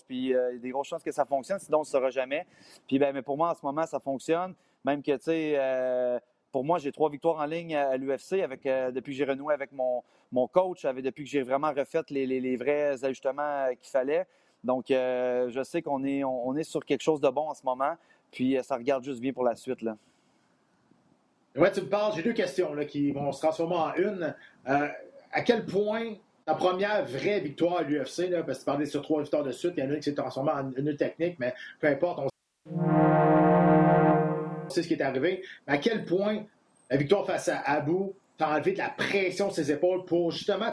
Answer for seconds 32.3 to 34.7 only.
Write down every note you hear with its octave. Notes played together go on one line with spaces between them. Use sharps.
D#3 F3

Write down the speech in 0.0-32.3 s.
Puis euh, il y a des grosses chances que ça fonctionne, sinon on ne saura jamais. Puis ben, mais pour moi, en ce moment, ça fonctionne. Même que, tu sais, euh, pour moi, j'ai trois victoires en ligne à, l'UFC avec, euh, depuis que j'ai renoué avec mon, mon coach, depuis que j'ai vraiment refait les, les, vrais ajustements qu'il fallait. Donc, je sais qu'on est, on, est sur quelque chose de bon en ce moment. Puis ça regarde juste bien pour la suite. Là. Ouais, tu me parles, j'ai deux questions là, qui vont se transformer en une. Euh, à quel point ta première vraie victoire à l'UFC, parce que tu parlais sur trois victoires de suite, il y en a une qui s'est transformée en une technique, mais peu importe, on